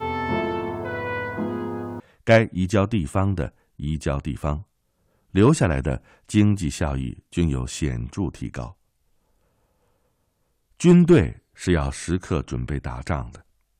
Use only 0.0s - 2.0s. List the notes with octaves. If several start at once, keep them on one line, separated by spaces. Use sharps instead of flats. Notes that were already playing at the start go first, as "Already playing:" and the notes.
Already playing: F1 E2 C3 A4
G#1 G#2 F3 A3 E4
B4
G#2 F3 B3 G#4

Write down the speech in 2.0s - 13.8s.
该移交地方的移交地方，留下来的经济效益均有显著提高。军队是要时刻准备打仗的，